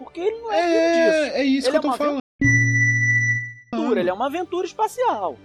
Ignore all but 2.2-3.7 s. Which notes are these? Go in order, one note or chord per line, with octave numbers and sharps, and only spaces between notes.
A#2 C#4 B6